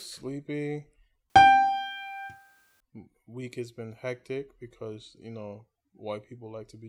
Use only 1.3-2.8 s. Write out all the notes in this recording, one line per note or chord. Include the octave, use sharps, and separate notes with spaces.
G5